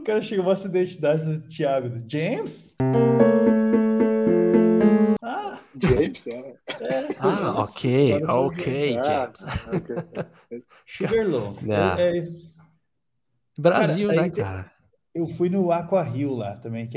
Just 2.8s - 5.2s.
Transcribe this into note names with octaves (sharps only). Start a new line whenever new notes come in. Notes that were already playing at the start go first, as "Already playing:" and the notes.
Already playing: C3
A#3
A3 C#5
A3
A3
A3
F3
A3
G#3